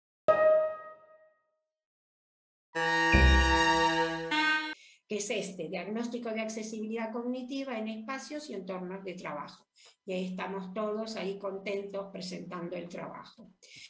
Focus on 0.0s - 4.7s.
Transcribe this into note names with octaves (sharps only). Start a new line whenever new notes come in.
D#5
E3 A#5
C2 D7
D#4